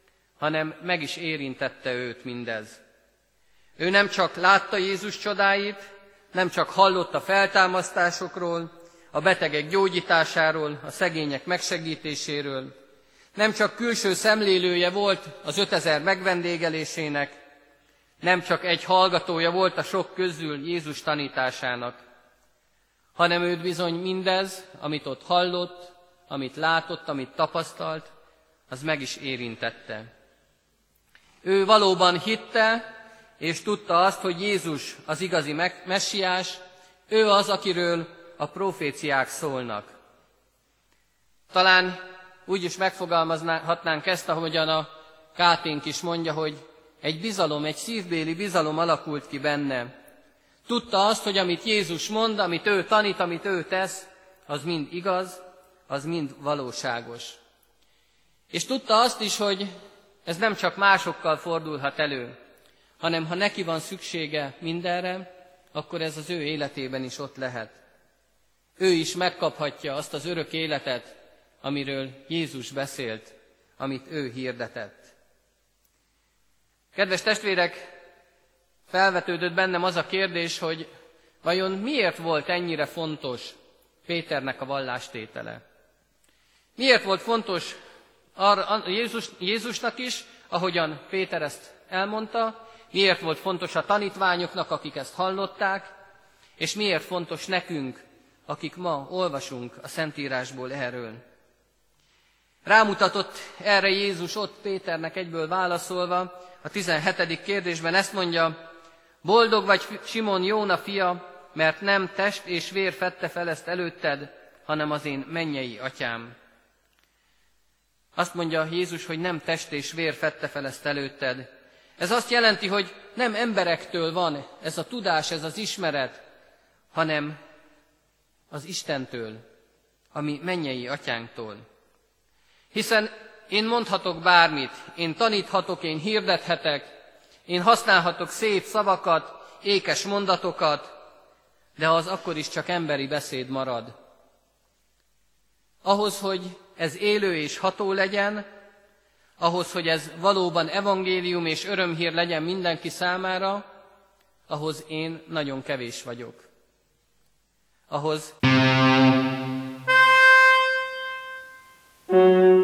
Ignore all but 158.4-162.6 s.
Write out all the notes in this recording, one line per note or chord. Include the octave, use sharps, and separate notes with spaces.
C3
C5
F#3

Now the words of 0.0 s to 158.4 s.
hanem meg is érintette őt mindez. Ő nem csak látta Jézus csodáit, nem csak hallotta feltámasztásokról, a betegek gyógyításáról, a szegények megsegítéséről, nem csak külső szemlélője volt az 5000 megvendégelésének, nem csak egy hallgatója volt a sok közül Jézus tanításának, hanem őt bizony mindez, amit ott hallott, amit látott, amit tapasztalt, az meg is érintette. Ő valóban hitte, és tudta azt, hogy Jézus az igazi messiás, ő az, akiről a proféciák szólnak. Talán úgy is megfogalmazhatnánk ezt, ahogyan a Káténk is mondja, hogy egy bizalom, egy szívbéli bizalom alakult ki benne. Tudta azt, hogy amit Jézus mond, amit ő tanít, amit ő tesz, az mind igaz, az mind valóságos. És tudta azt is, hogy ez nem csak másokkal fordulhat elő, hanem ha neki van szüksége mindenre, akkor ez az ő életében is ott lehet. Ő is megkaphatja azt az örök életet, amiről Jézus beszélt, amit ő hirdetett. Kedves testvérek, felvetődött bennem az a kérdés, hogy vajon miért volt ennyire fontos Péternek a vallástétele? Miért volt fontos Jézus, Jézusnak is, ahogyan Péter ezt elmondta, miért volt fontos a tanítványoknak, akik ezt hallották, és miért fontos nekünk, akik ma olvasunk a Szentírásból erről. Rámutatott erre Jézus ott Péternek egyből válaszolva, a 17. kérdésben ezt mondja, boldog vagy Simon Jóna fia, mert nem test és vér fette fel ezt előtted, hanem az én mennyei atyám. Azt mondja Jézus, hogy nem test és vér fette fel ezt előtted. Ez azt jelenti, hogy nem emberektől van ez a tudás, ez az ismeret, hanem az Istentől, ami mennyei atyánktól. Hiszen én mondhatok bármit, én taníthatok, én hirdethetek, én használhatok szép szavakat, ékes mondatokat, de az akkor is csak emberi beszéd marad. Ahhoz, hogy ez élő és ható legyen, ahhoz, hogy ez valóban evangélium és örömhír legyen mindenki számára, ahhoz én nagyon kevés vagyok. Ahhoz